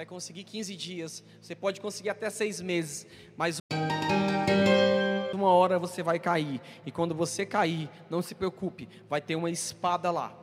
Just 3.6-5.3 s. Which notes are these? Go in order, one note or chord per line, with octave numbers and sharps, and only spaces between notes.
D#3 G5
A#5
A#5
G3 G#5
G5
G3 A#4
C5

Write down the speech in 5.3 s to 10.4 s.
uma hora você vai cair. E quando você cair, não se preocupe, vai ter uma espada lá